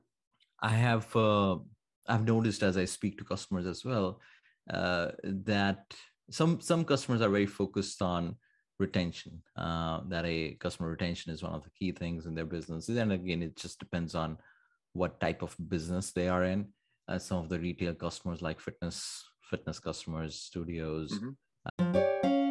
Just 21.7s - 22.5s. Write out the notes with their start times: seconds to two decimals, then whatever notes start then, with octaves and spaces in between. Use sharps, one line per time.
21.79 F3
21.94 G4 C#5 D5
22.23 C#4 F5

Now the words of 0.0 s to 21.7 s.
I have uh, I've noticed as I speak to customers as well uh, that some some customers are very focused on retention. Uh, that a customer retention is one of the key things in their business. And again, it just depends on what type of business they are in. Uh, some of the retail customers, like fitness fitness customers, studios, mm-hmm.